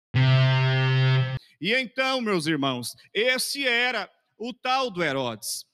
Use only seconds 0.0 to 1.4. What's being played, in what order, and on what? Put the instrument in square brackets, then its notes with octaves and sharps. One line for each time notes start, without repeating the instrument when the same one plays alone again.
[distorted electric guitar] C3